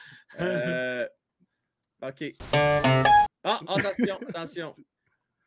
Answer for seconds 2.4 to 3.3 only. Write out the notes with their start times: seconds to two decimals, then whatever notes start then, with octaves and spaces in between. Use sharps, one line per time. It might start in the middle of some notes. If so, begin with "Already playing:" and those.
2.53 D3
2.84 C3
3.05 G#5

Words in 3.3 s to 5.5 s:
Ah, attention, attention.